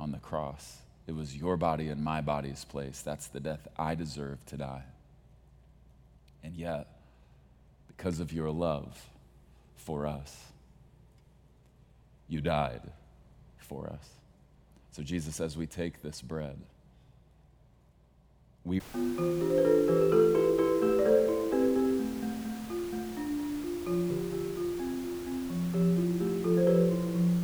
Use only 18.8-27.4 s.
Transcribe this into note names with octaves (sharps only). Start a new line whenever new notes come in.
B3 F4
E3 F4
D4 G4
C5
B4
D4 F4 A4
E3 G4 B4
G4
A3 F4 A4
E4 G4 B4
E4 G4 B4
A3 G4 B4
D5
A3 A4 C5
E4
C4 G4 B4
C4 G4
A3
A3
A3
F4
A3
D4
D4
F4
F3 F4
D3 G4
F4 G4
F4
C4
F4
C4
F3
F3 G4
E4 F4
A3 G4
F3 F4 A4
C5
F3 G4 B4
E4
F3